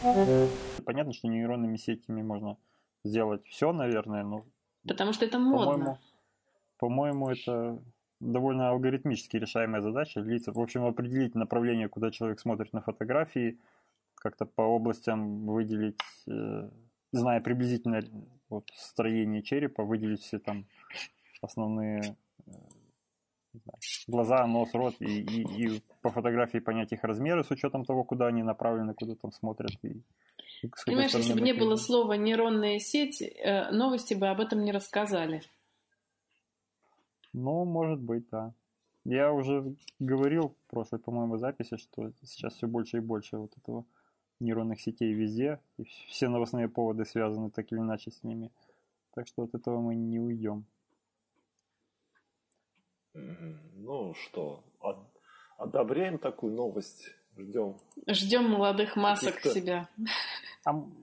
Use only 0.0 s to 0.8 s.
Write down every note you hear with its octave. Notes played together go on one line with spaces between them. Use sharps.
B3
G3
C3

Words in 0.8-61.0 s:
Понятно, что нейронными сетями можно сделать все, наверное, но... Потому что это модно. По-моему, по-моему, это довольно алгоритмически решаемая задача. Длится, в общем, определить направление, куда человек смотрит на фотографии, как-то по областям выделить, э, зная приблизительно вот, строение черепа, выделить все там основные э, знаю, глаза, нос, рот, и, и, и по фотографии понять их размеры с учетом того, куда они направлены, куда там смотрят. И, и Понимаешь, если бы не было слова нейронная сеть, э, новости бы об этом не рассказали. Ну, может быть, да. Я уже говорил в прошлой, по-моему, записи, что сейчас все больше и больше вот этого нейронных сетей везде, и все новостные поводы связаны так или иначе с ними. Так что от этого мы не уйдем. Ну что, одобряем такую новость, ждем. Ждем молодых масок себя. А